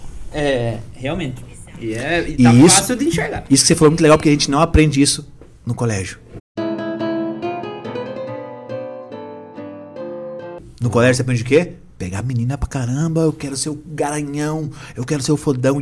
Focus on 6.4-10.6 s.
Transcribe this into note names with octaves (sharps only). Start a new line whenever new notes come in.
D2 C3 G#3 E4
E4
D2 C3 G#3 E4
E2 C3 G#3 B3 F4
G#4
E2 C3 G#3 B3 A4
B4
C5
C5
B2 B3 D4
B2 B3 D4 C5
G#2 E3 B3 D4 A4
G#2 E3 B3 D4
D2 D3 F3 C5
D3 F3 C5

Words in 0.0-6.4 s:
É, realmente. E, é, e tá E isso- fácil de enxergar. Isso que você falou é muito legal, porque a gente não aprende isso no colégio.